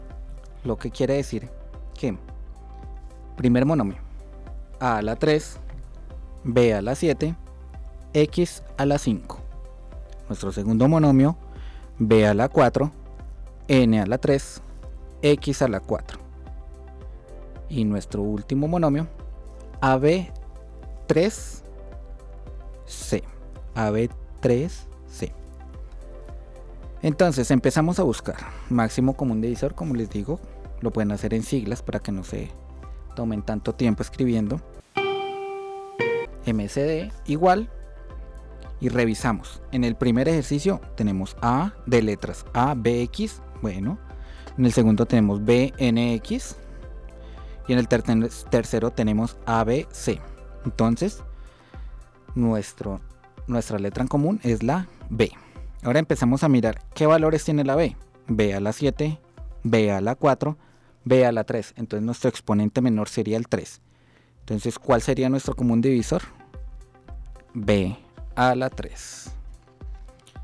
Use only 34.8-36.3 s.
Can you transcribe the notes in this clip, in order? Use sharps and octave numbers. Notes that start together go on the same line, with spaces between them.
G4
A#4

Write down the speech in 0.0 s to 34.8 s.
Lo que quiere decir que primer monomio a a la 3, b a la 7, x a la 5. Nuestro segundo monomio b a la 4, n a la 3, x a la 4. Y nuestro último monomio ab3c. ab3c. Entonces empezamos a buscar máximo común divisor, como les digo, lo pueden hacer en siglas para que no se tomen tanto tiempo escribiendo.